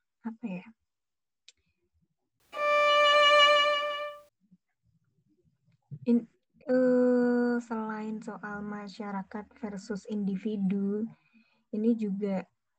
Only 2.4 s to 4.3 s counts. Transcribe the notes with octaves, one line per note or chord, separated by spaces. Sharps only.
D5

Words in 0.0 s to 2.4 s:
apa ya?